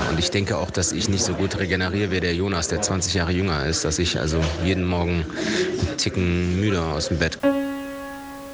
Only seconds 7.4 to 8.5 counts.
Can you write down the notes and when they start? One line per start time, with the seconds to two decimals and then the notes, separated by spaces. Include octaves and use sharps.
7.43 C#4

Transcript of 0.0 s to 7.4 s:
Und ich denke auch, dass ich nicht so gut regeneriere wie der Jonas, der 20 Jahre jünger ist, dass ich also jeden Morgen einen Ticken müder aus dem Bett